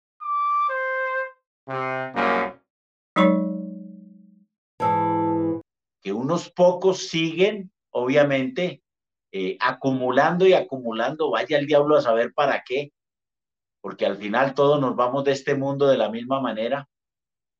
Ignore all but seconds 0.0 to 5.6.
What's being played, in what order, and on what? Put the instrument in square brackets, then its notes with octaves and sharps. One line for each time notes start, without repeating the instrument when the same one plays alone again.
[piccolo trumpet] D6
C5
[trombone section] C3
C2 F#2 G#3 A#3
[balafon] F#3 G#3 D#4 C#5 C6 C#6
[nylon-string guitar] G#2 E3 [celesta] A5 E6